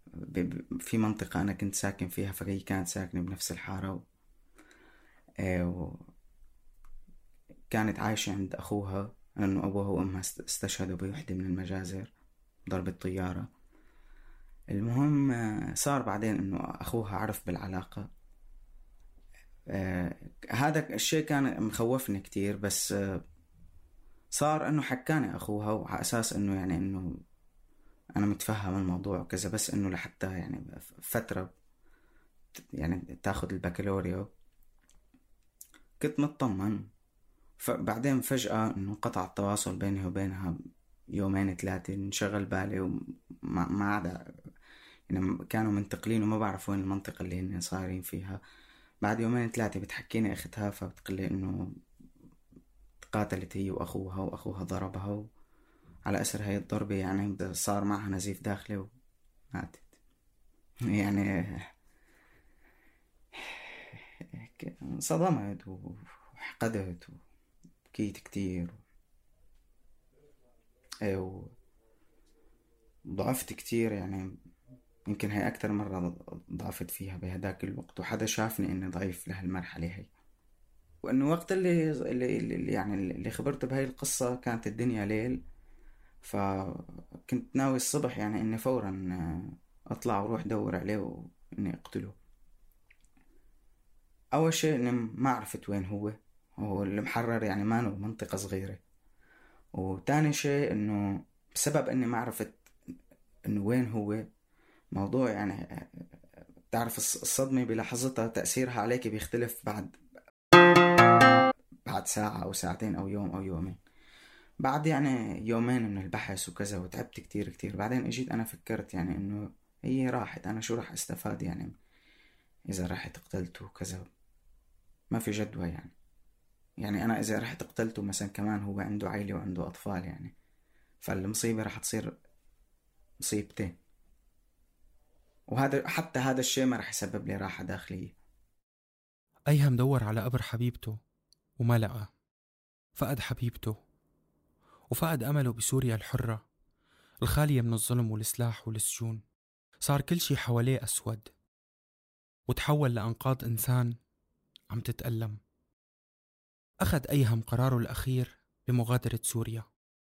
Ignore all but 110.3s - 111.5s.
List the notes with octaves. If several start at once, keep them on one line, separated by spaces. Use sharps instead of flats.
F3
F3
A#2
C4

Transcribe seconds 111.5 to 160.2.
بعد ساعة أو ساعتين أو يوم أو يومين. بعد يعني يومين من البحث وكذا وتعبت كتير كتير بعدين اجيت أنا فكرت يعني إنه هي راحت أنا شو راح أستفاد يعني إذا رحت قتلته وكذا؟ ما في جدوى يعني. يعني أنا إذا رحت قتلته مثلا كمان هو عنده عيلة وعنده أطفال يعني فالمصيبة راح تصير مصيبتين. وهذا حتى هذا الشيء ما رح يسبب لي راحة داخلية. أيهم دور على قبر حبيبته وما لقى فقد حبيبته. وفقد أمله بسوريا الحرة الخالية من الظلم والسلاح والسجون. صار كل شي حواليه أسود وتحول لأنقاض إنسان عم تتألم. أخذ أيهم قراره الأخير بمغادرة سوريا